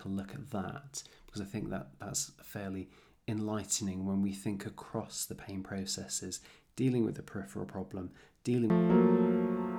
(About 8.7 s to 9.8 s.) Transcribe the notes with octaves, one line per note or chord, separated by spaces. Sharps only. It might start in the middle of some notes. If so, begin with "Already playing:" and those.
Already playing: F3 A3
F#3 A#3